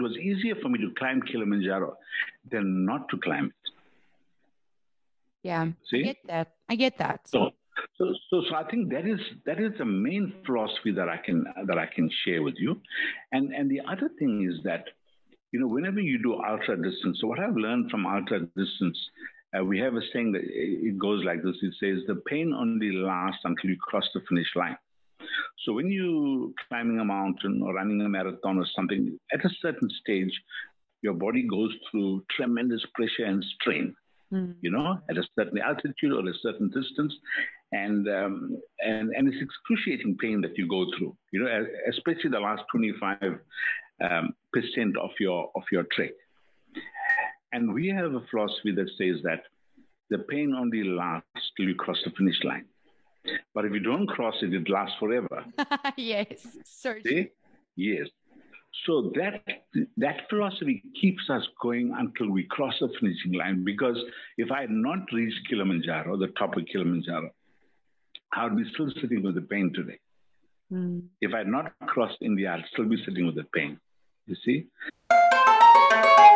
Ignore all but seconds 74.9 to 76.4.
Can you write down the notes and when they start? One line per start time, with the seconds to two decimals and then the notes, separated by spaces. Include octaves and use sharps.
75.11 F5
75.31 C5
75.47 A4
75.61 A#5
75.75 C#5
75.90 A3
76.03 C#5
76.17 G#4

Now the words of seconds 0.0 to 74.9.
was easier for me to climb Kilimanjaro than not to climb it. Yeah, See? I get that. I get that. So, so, so, so I think that is that is the main philosophy that I can that I can share with you, and and the other thing is that you know whenever you do ultra distance, so what I've learned from ultra distance, uh, we have a saying that it goes like this: it says the pain only lasts until you cross the finish line. So when you climbing a mountain or running a marathon or something, at a certain stage, your body goes through tremendous pressure and strain. Mm. You know, at a certain altitude or a certain distance, and um, and and it's excruciating pain that you go through. You know, especially the last twenty five um, percent of your of your trek. And we have a philosophy that says that the pain only lasts till you cross the finish line. But if you don't cross it, it lasts forever. yes, certainly. Yes. So that that philosophy keeps us going until we cross the finishing line. Because if I had not reached Kilimanjaro, the top of Kilimanjaro, I would be still sitting with the pain today. Mm. If I had not crossed India, I'd still be sitting with the pain. You see?